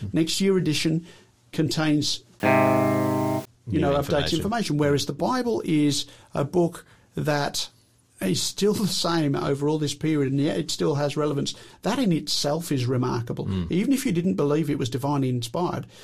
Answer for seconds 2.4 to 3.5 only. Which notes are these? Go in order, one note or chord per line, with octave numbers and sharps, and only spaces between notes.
G#2 C3